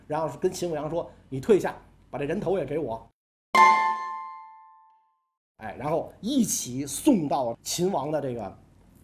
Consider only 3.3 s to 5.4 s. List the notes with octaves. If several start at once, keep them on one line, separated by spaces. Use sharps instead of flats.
A5 C6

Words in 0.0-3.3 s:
然后跟秦舞阳说：“你退下，把这人头也给我。”